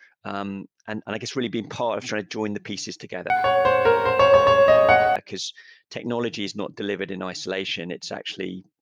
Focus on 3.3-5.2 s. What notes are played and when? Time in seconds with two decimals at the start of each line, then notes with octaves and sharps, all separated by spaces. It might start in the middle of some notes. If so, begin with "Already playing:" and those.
Already playing: F#5
3.44 C#5
3.65 C5
3.85 A#4
4.05 C5
4.19 C#5
4.34 C#5
4.47 C#5
4.68 D#5
4.89 F#5